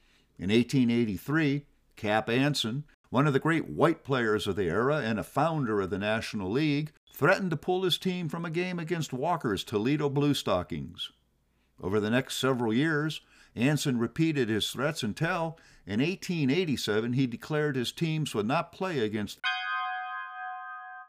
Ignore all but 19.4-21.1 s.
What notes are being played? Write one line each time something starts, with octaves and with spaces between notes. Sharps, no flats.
F#5 C6 D#6 G6 G#6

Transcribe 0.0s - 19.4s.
In 1883, Cap Anson, one of the great white players of the era and a founder of the National League, threatened to pull his team from a game against Walker's Toledo Blue Stockings. Over the next several years, Anson repeated his threats until, in 1887, he declared his teams would not play against